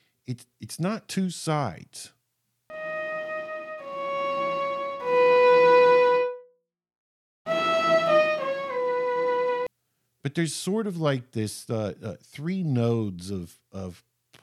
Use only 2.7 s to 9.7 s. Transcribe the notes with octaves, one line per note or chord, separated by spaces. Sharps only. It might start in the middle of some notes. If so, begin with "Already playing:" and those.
Already playing: D#5
C#5
B4
E5
D#5
C#5
B4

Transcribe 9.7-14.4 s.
but there's sort of like this uh, uh, three nodes of of